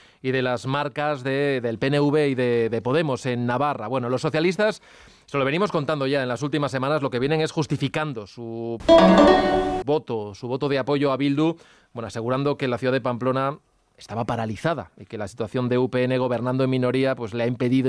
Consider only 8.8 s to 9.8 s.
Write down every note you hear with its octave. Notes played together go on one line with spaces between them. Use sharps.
E4
F#3
G#3
D4
F#4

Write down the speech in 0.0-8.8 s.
y de las marcas del PNV y de, Podemos en Navarra. Bueno, los socialistas, se lo venimos contando ya en las últimas semanas, lo que vienen es justificando su